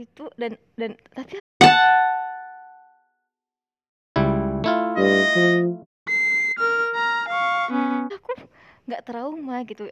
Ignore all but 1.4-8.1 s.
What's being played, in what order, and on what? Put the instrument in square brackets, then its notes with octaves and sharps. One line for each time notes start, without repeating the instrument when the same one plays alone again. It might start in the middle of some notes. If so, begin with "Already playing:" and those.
[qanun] F#5 A5
[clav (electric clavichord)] C#2 G3 E4
A3 E4 F4
[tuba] G2 [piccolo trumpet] D#5
[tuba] F3
[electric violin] C7
A#4 F6
A#5 F6
F5 C#6
B3 C#4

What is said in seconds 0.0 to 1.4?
itu. Dan dan tapi